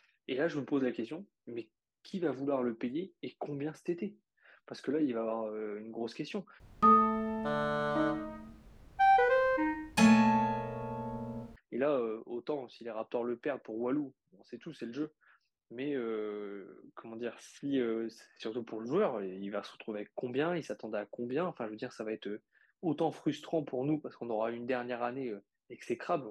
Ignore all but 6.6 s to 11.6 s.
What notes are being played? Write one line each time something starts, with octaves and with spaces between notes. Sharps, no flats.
A3 A4 D#6
D3
D#4
G5
B4
C5
D#4
B2 A3 A#3 C#5 G#5 A5